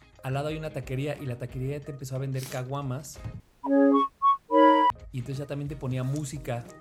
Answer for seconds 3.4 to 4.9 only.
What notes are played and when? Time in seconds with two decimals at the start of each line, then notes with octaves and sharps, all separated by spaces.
3.65 C#4 G#4 C#5 B5
3.92 C#6
4.22 C#6
4.50 D#4 A#4 C#5 B5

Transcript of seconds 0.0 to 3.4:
al lado hay una taquería y la taquería te empezó a vender caguamas